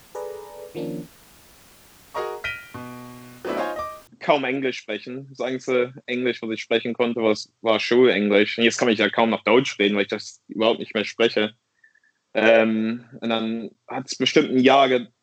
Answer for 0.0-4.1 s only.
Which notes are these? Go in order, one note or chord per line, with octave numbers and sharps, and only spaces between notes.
G#4 A4 B4 D5 A#5
D#3 F3 A#3 C#4 D4
F#4 G#4 A#4 D#5 A#5 C#6
F6 A#6 B6 D7 D#7 G7
B2
F#3 A3 B3 C4 D4 E4
D#4 F4 C5 C#5 F5 G#5
D#5 D6